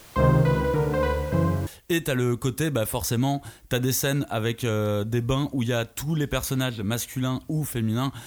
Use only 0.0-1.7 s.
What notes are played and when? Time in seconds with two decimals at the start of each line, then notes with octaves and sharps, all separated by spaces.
0.16 C#2 C3 D#3 C5
0.45 B4
0.64 B4
0.74 D2 D3 A#4
0.94 C5
1.03 B4
1.32 F#2 C#3 E3 C5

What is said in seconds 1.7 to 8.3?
Et t'as le côté, bah forcément, t'as des scènes avec euh, des bains où il y a tous les personnages masculins ou féminins.